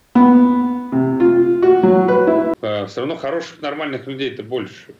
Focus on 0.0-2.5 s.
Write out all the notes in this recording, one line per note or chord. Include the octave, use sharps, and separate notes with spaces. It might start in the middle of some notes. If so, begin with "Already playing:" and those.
B3
C3
F4
F#4
F#3
B4
E4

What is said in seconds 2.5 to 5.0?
все равно хороших, нормальных людей это больше.